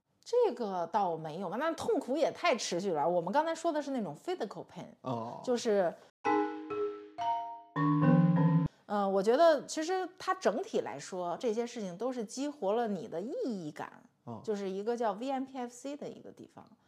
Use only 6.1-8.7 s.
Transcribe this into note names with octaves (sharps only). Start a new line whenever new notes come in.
D#4 G#4 A#4 G#5 A5 B5
G#4
F5 A#5
D#3 D4 C#6
D#3 F3 B3 B4
D#3 E3 C#4